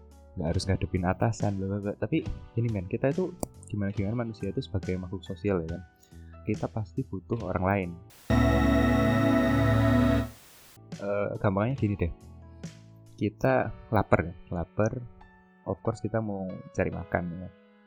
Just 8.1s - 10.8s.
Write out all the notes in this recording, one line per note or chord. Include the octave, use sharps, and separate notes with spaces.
C#2 A2 B3 C#4 E5 A#6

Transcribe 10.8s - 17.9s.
Uh, gampangnya gini deh. Kita lapar ya? Lapar of course kita mau cari makan ya.